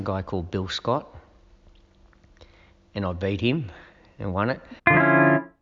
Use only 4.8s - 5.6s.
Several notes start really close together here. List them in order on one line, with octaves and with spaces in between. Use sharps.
F4 D3 F3 E4 C#4